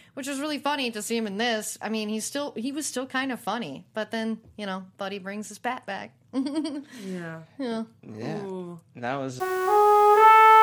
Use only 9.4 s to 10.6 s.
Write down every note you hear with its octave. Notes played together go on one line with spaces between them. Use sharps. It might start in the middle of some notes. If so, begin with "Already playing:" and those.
Already playing: F#4
G#4
A4